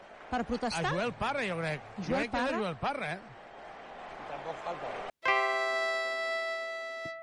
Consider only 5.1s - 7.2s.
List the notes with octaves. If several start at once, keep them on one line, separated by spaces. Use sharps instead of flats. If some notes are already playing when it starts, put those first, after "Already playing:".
G4 C5 E5